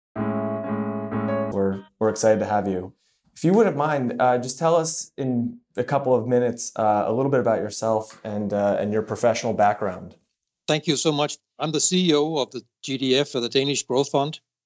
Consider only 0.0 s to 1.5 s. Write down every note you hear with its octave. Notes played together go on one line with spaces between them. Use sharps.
A2 G#3 C#4 E4
A2 G#3 C#4
A2 G#3 C#4 A4
C#5